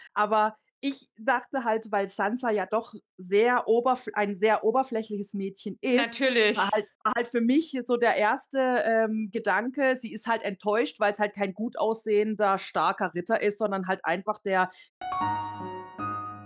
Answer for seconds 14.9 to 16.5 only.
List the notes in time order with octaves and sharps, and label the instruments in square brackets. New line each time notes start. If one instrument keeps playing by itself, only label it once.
[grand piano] F#5
C#6
G#2 A#5
F#3
G#2 D#6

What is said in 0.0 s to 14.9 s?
Aber ich dachte halt, weil Sansa ja doch sehr ein sehr oberflächliches Mädchen ist, Natürlich. war halt, war halt für mich so der erste ähm, Gedanke, sie ist halt enttäuscht, weil es halt kein gut aussehender, starker Ritter ist, sondern halt einfach der